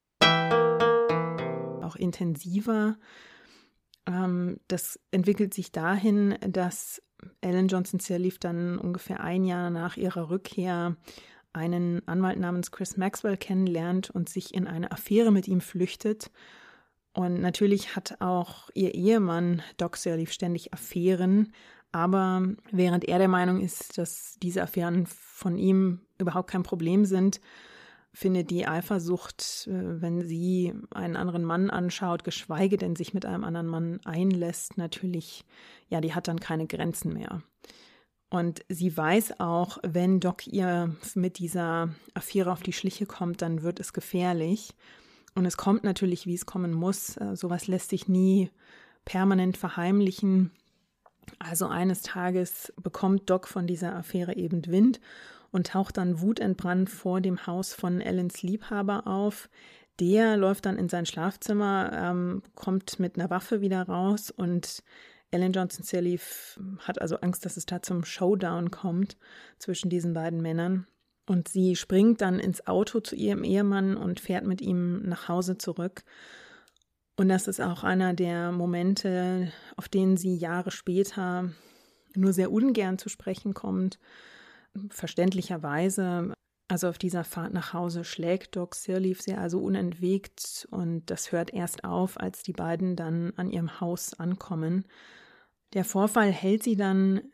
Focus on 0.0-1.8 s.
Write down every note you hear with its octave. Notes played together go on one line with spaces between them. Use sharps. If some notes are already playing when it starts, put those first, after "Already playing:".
E3 E5 G5
A#3
A#3
E3
C3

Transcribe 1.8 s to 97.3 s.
auch intensiver. Ähm, das entwickelt sich dahin, dass Ellen Johnson Sirleaf dann ungefähr ein Jahr nach ihrer Rückkehr einen Anwalt namens Chris Maxwell kennenlernt und sich in eine Affäre mit ihm flüchtet. Und natürlich hat auch ihr Ehemann Doc Sirleaf ständig Affären, aber während er der Meinung ist, dass diese Affären von ihm überhaupt kein Problem sind, findet die Eifersucht, äh, wenn sie einen anderen Mann anschaut, geschweige denn sich mit einem anderen Mann einlässt, natürlich, ja, die hat dann keine Grenzen mehr. Und sie weiß auch, wenn Doc ihr mit dieser Affäre auf die Schliche kommt, dann wird es gefährlich. Und es kommt natürlich, wie es kommen muss. Äh, sowas lässt sich nie permanent verheimlichen. Also eines Tages bekommt Doc von dieser Affäre eben Wind und taucht dann wutentbrannt vor dem Haus von Ellens Liebhaber auf. Der läuft dann in sein Schlafzimmer, ähm, kommt mit einer Waffe wieder raus und Ellen Johnson Sirleaf hat also Angst, dass es da zum Showdown kommt zwischen diesen beiden Männern. Und sie springt dann ins Auto zu ihrem Ehemann und fährt mit ihm nach Hause zurück. Und das ist auch einer der Momente, auf denen sie Jahre später nur sehr ungern zu sprechen kommt. Verständlicherweise also auf dieser Fahrt nach Hause schlägt Doc Sirleaf sie also unentwegt und das hört erst auf, als die beiden dann an ihrem Haus ankommen. Der Vorfall hält sie dann